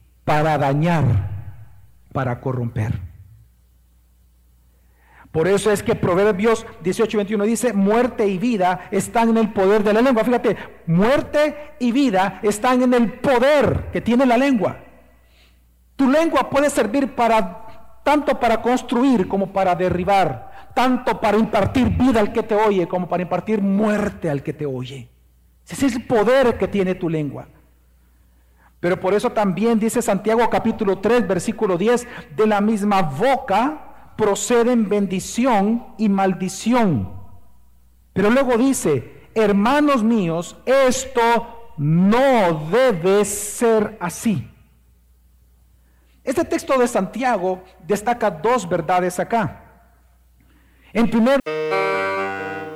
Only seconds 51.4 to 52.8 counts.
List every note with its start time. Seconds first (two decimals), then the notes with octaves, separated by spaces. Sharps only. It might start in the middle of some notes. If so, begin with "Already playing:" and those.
51.47 D#3
51.70 G3
51.93 G2
52.16 G2
52.39 D#3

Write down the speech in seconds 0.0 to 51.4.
para dañar, para corromper. Por eso es que Proverbios 18:21 dice, muerte y vida están en el poder de la lengua. Fíjate, muerte y vida están en el poder que tiene la lengua. Tu lengua puede servir tanto para construir como para derribar, tanto para impartir vida al que te oye como para impartir muerte al que te oye. Ese es el poder que tiene tu lengua. Pero por eso también dice Santiago capítulo 3, versículo 10, de la misma boca proceden bendición y maldición. Pero luego dice, hermanos míos, esto no debe ser así. Este texto de Santiago destaca dos verdades acá. En primer